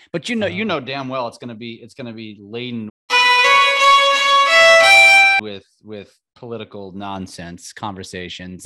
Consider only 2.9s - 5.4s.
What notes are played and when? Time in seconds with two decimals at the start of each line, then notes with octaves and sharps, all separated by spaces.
3.10 B4
3.44 C#5
3.78 C#5
4.13 C#5
4.48 E5
4.82 G5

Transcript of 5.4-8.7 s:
with with political nonsense conversations.